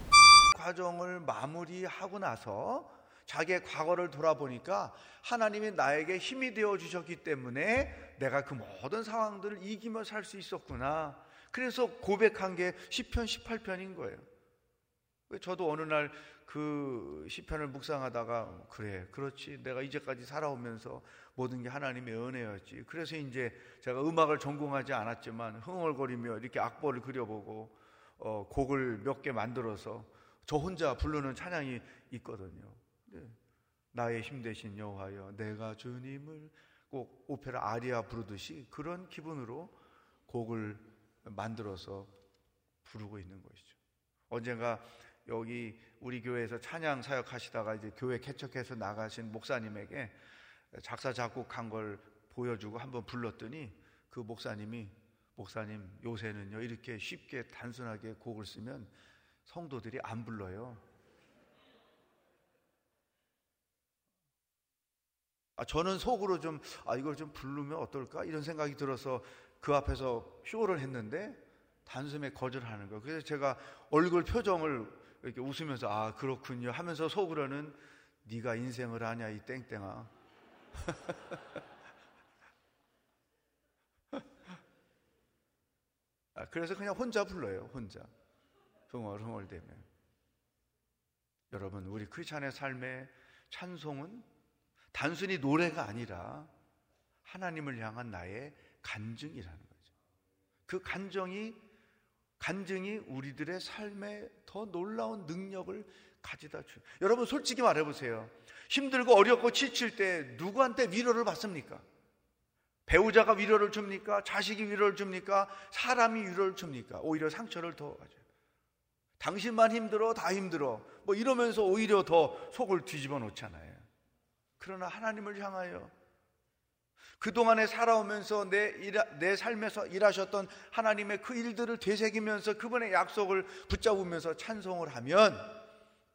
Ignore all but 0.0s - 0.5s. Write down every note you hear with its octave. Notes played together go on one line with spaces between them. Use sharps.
D6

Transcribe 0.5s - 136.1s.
과정을 마무리하고 나서 자기의 과거를 돌아보니까 하나님이 나에게 힘이 되어 주셨기 때문에 내가 그 모든 상황들을 이기며 살수 있었구나. 그래서 고백한 게 시편 18편인 거예요. 저도 어느 날그 시편을 묵상하다가 그래 그렇지. 내가 이제까지 살아오면서 모든 게 하나님의 은혜였지. 그래서 이제 제가 음악을 전공하지 않았지만 흥얼거리며 이렇게 악보를 그려보고 어, 곡을 몇개 만들어서 저 혼자 부르는 찬양이 있거든요. 네. 나의 힘 대신 여호와여 내가 주님을 꼭 오페라 아리아 부르듯이 그런 기분으로 곡을 만들어서 부르고 있는 것이죠. 언젠가 여기 우리 교회에서 찬양 사역하시다가 이제 교회 개척해서 나가신 목사님에게 작사 작곡한 걸 보여주고 한번 불렀더니 그 목사님이 목사님 요새는요 이렇게 쉽게 단순하게 곡을 쓰면 성도들이 안 불러요. 아, 저는 속으로 좀, 아, 이걸 좀 부르면 어떨까? 이런 생각이 들어서 그 앞에서 쇼를 했는데 단숨에 거절하는 거예요. 그래서 제가 얼굴 표정을 이렇게 웃으면서 아 그렇군요 하면서 속으로는 네가 인생을 아냐 이 땡땡아. 아, 그래서 그냥 혼자 불러요 혼자 흥얼흥얼대면 여러분 우리 크리스찬의 삶의 찬송은 단순히 노래가 아니라 하나님을 향한 나의 간증이라는 거죠. 그 간정이 간증이 우리들의 삶에 더 놀라운 능력을 가져다 주. 여러분 솔직히 말해 보세요. 힘들고 어렵고 지칠 때 누구한테 위로를 받습니까? 배우자가 위로를 줍니까? 자식이 위로를 줍니까? 사람이 위로를 줍니까? 오히려 상처를 더 가져요. 당신만 힘들어, 다 힘들어. 뭐 이러면서 오히려 더 속을 뒤집어 놓잖아요. 그러나 하나님을 향하여 그동안에 살아오면서 내, 일, 내 삶에서 일하셨던 하나님의 그 일들을 되새기면서 그분의 약속을 붙잡으면서 찬송을 하면